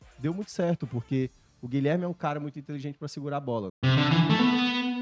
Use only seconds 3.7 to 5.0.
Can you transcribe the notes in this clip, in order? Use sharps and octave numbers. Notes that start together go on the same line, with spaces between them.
C3
D3
E3
A3
B3